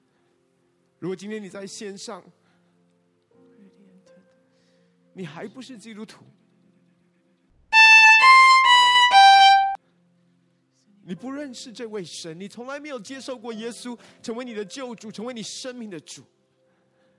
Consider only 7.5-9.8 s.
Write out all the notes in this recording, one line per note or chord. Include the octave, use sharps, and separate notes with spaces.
A5
C6
B5
G5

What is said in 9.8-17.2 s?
你不认识这位神，你从来没有接受过耶稣成为你的救主，成为你生命的主。